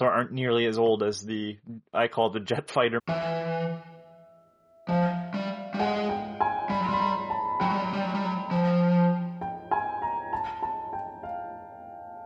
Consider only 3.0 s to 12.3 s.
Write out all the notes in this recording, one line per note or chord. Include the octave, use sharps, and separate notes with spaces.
E3 E5
F3 F5
G3
G3
G#3 F#5
G5
G#5
G3 B5
F#3
C6
G3 B5
A#5
A5
F#3 G5
G3
F#3
G3
F#3
G3
F#3
F3
G5
G#5
A#5
A5
A5
G5
F5